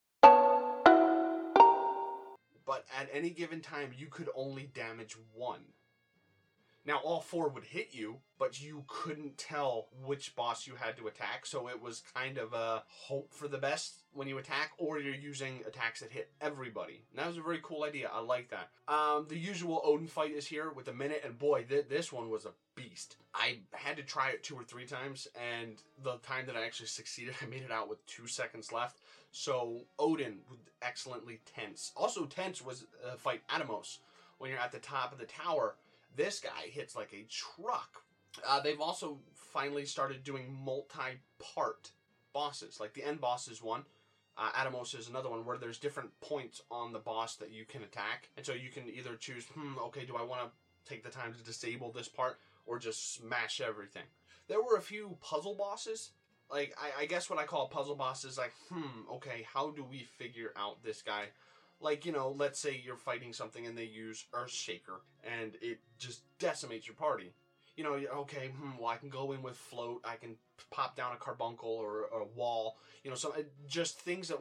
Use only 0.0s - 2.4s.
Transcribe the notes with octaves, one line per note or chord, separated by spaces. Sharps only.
B3 C#5 A5
E4 F#4
G4 A#5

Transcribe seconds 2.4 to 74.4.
But at any given time, you could only damage one. Now, all four would hit you, but you couldn't tell which boss you had to attack, so it was kind of a hope for the best when you attack, or you're using attacks that hit everybody. And that was a very cool idea. I like that. Um, the usual Odin fight is here with a minute, and boy, th- this one was a beast. I had to try it two or three times, and the time that I actually succeeded, I made it out with two seconds left. So Odin, excellently tense. Also tense was a fight Atomos when you're at the top of the tower this guy hits like a truck. Uh, they've also finally started doing multi-part bosses. Like the end boss is one. Uh, Atomos is another one where there's different points on the boss that you can attack. And so you can either choose, hmm, okay, do I want to take the time to disable this part or just smash everything? There were a few puzzle bosses. Like, I, I guess what I call puzzle boss is like, hmm, okay, how do we figure out this guy? Like you know let's say you're fighting something and they use Earthshaker and it just decimates your party you know okay hmm, well i can go in with float i can pop down a carbuncle or, or a wall you know so uh, just things that